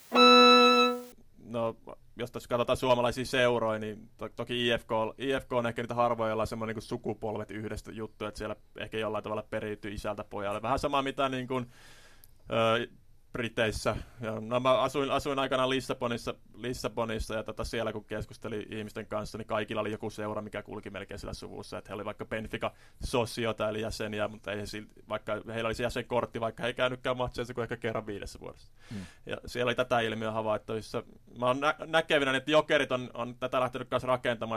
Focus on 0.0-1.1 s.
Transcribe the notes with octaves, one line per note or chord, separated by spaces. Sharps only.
B3 E6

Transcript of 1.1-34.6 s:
no, jos tässä katsotaan suomalaisia seuroja, niin to, toki IFK, IFK on ehkä niitä harvoja, joilla on semmoinen niin sukupolvet yhdestä juttu, että siellä ehkä jollain tavalla periytyy isältä pojalle. Vähän sama mitä niin kuin, ö, Briteissä. Ja, no, mä asuin, asuin aikana Lissabonissa, Lissabonissa ja tota, siellä kun keskustelin ihmisten kanssa, niin kaikilla oli joku seura, mikä kulki melkein sillä suvussa. Että he oli vaikka Benfica Sociota eli jäseniä, mutta ei he silti, vaikka heillä olisi jäsenkortti, vaikka he ei käynytkään matseissa kuin ehkä kerran viidessä vuodessa. Hmm. Ja siellä oli tätä ilmiöä havaittuissa. Mä oon nä- näkevinä, että jokerit on, on tätä lähtenyt kanssa rakentamaan.